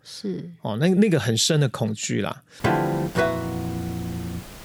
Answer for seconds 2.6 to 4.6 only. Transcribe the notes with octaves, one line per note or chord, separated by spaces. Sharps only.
D3 E3 F3 G3 A3 C4
F2 A#2 E3 F#4 B4 E5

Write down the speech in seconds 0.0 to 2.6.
是哦，那那个很深的恐惧啦。